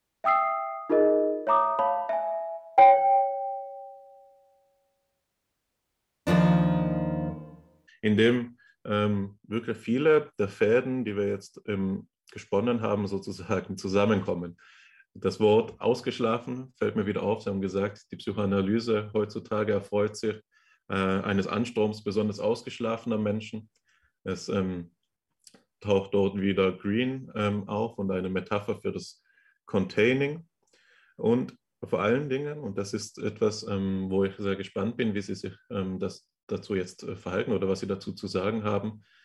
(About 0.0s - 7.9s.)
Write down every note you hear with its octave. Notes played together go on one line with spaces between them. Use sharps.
E5 G5 D#6 E6 C7
D#4 F4 G#4 A#4 D#5
C#5 E5 A#5 D6 D#6
C#5 F5 A5 B5
E5 G#5
C#5 G5
D#2 D#3 F3 D4